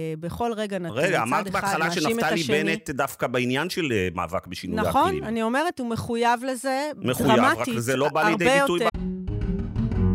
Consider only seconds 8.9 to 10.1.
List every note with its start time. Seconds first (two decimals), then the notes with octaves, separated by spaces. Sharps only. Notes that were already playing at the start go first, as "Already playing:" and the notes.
8.94 F#3
9.27 G#2
9.41 F3 G3
9.59 D1
9.76 B2 A3
9.91 G1 F#2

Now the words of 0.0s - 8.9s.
בכל רגע נתון, רגע, אמרת בהתחלה שנפתלי. בנט דווקא בעניין של אה, מאבק בשינוי נכון, האקלים. אני אומרת, הוא מחויב לזה מחויב, רק דרמטית, זה לא בא לידי ביטוי יותר.